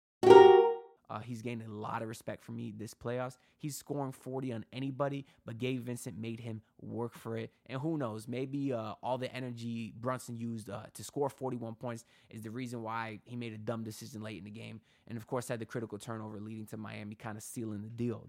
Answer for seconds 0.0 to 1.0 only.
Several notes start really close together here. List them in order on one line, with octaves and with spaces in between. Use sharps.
F#4 G4 A#4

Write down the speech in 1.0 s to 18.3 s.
Uh, he's gained a lot of respect from me this playoffs. He's scoring 40 on anybody, but Gabe Vincent made him work for it. And who knows, maybe uh, all the energy Brunson used uh, to score 41 points is the reason why he made a dumb decision late in the game. And of course, had the critical turnover leading to Miami kind of sealing the deal